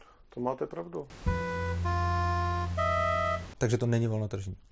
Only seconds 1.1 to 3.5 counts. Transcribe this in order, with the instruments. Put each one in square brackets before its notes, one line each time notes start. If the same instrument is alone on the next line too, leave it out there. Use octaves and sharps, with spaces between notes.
[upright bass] F2 [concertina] B4
[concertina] F4
D#5 E5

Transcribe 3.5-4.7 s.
Takže to není volnotržní.